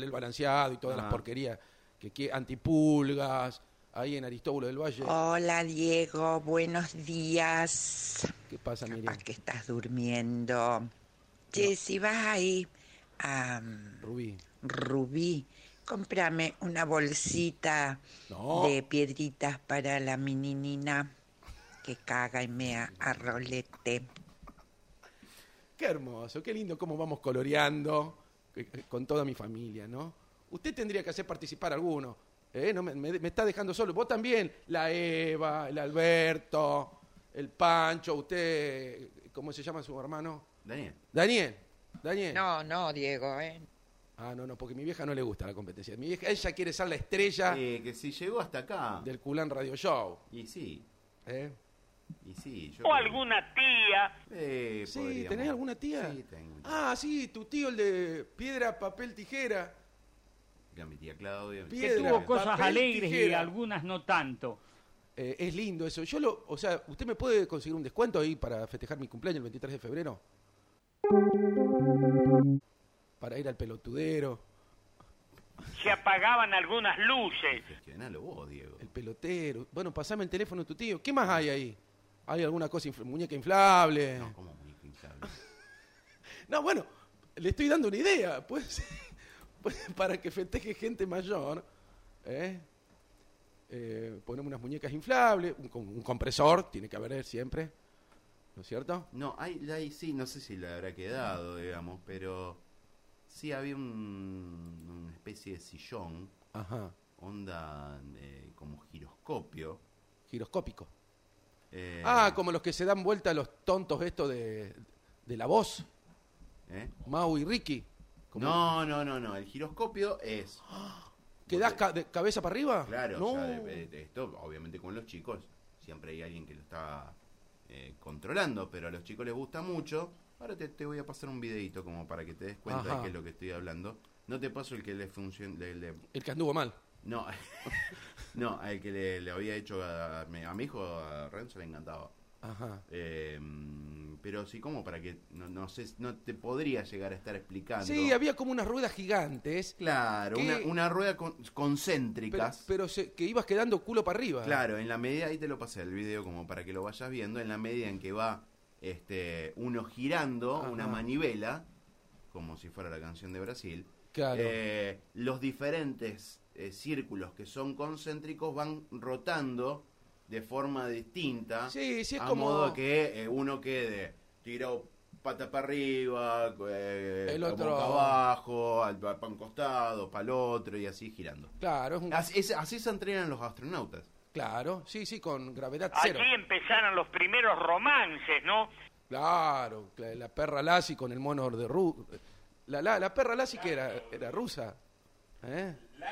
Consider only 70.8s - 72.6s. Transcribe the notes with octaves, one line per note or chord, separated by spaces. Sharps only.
G#4
G#3 G4
G#3
C4
C#3
C4
C#3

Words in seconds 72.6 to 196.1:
Para ir al pelotudero, Se apagaban algunas luces. Vos, Diego. el pelotero. Bueno, pasame el teléfono de tu tío. ¿Qué más hay ahí? ¿Hay alguna cosa, infl- muñeca inflable? No, como muñeco inflable. No, bueno, le estoy dando una idea, pues, pues, para que festeje gente mayor, ¿eh? Eh, ponemos unas muñecas inflables, un, un compresor, tiene que haber siempre, ¿no es cierto? No, hay, hay, sí, no sé si le habrá quedado, digamos, pero sí había un, una especie de sillón, Ajá, onda eh, como giroscopio. giroscópico. eh, Ah, como los que se dan vuelta los tontos estos de, de la voz, ¿eh? Mau y Ricky. Como No, no, no, no, el giroscopio es... ¿Que das ca- de cabeza para arriba? Claro, no. o sea, de- de esto obviamente con los chicos siempre hay alguien que lo está eh, controlando, pero a los chicos les gusta mucho. Ahora te, te voy a pasar un videito como para que te des cuenta Ajá. de qué es lo que estoy hablando. No te paso el que le funciona... Le, El que anduvo mal. no, no, el que le, le había hecho a, mi- a mi hijo, a Renzo, le encantaba. Ajá. Eh, pero sí, como para que no, no sé, no te podría llegar a estar explicando. Sí, había como unas ruedas gigantes, Claro, una, una rueda con- pero, concéntricas. pero se- que ibas quedando culo para arriba. Claro, en la medida, ahí te lo pasé el video como para que lo vayas viendo, en la medida en que va este uno girando Ajá. una manivela, como si fuera la canción de Brasil, Claro. eh, los diferentes eh, círculos que son concéntricos van rotando de forma distinta, Sí, sí, es a como- modo que eh, uno quede tirado pata para arriba, eh, El otro- boca abajo, al, para un costado, para el otro y así girando. Claro, es un- Así, es- así se entrenan los astronautas. claro, sí, sí, con gravedad cero. Allí empezaron los primeros romances, ¿no? Claro, la, la perra Lassie con el mono de Ru... La, la, la perra Lassie que era, era rusa. ¿Eh?